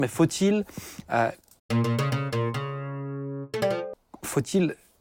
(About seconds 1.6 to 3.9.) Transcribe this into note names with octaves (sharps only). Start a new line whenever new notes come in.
A#2
A#2
C#3
C#3
A#2
C#3
A3
G3
F3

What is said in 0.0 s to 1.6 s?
Mais faut-il euh,